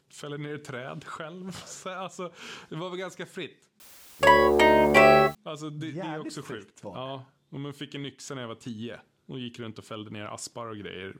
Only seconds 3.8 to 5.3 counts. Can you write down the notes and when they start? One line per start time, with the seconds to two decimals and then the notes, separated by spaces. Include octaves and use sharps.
4.23 D2 C#5 B5
4.59 D#4
4.94 G4 C#5 E5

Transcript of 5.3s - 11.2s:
Alltså, det, det är också sjukt. Ja, och man fick en yxa när jag var tio. Och gick runt och fällde ner aspar och grejer.